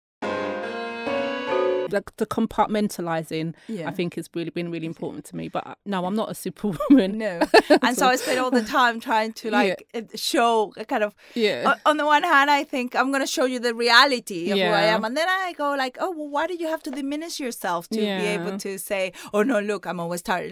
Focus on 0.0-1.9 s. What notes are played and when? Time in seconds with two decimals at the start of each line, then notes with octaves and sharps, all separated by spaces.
0.22 G2 G#3 F4 C5
0.63 A#3
1.06 B3 C#4 B4 C#5 D5
1.47 D3 F#4 C5 A5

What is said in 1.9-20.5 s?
like the compartmentalizing, Yeah. I think, has really been really important to me. But uh, no, I'm not a superwoman. No, and so I spend all the time trying to like uh, show a kind of. Yeah. On the one hand, I think I'm going to show you the reality of who I am, and then I go like, "Oh, well, why do you have to diminish yourself to be able to say, oh no, look, I'm always tired.